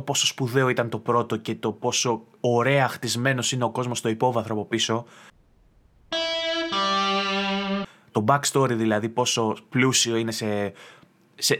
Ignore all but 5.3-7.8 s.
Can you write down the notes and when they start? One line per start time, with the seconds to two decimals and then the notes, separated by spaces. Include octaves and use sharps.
6.12 E4
6.72 G3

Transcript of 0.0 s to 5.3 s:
πόσο σπουδαίο ήταν το πρώτο και το πόσο ωραία χτισμένος είναι ο κόσμος στο υπόβαθρο από πίσω.